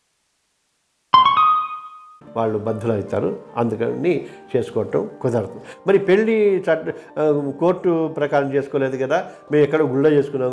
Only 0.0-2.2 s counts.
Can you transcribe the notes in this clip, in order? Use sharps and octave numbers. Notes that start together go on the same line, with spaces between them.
C6
C#6
D#6